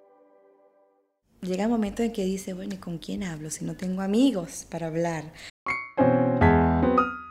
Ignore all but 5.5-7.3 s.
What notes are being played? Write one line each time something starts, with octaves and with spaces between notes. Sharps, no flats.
C#6 C7 C#7
B2 E3 C4 C#4 C5 G#5
E2 G#3 A5 G#6 B6
F#3 B3 C4
D#6 F6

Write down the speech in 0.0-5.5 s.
Llega un momento en que dice, bueno, ¿y con quién hablo? Si no tengo amigos para hablar